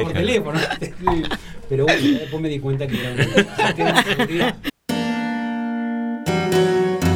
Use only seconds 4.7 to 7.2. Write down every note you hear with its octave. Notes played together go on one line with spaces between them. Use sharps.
A#3 D4
F#3 G3
F#3 C5 C#5
F2 F#3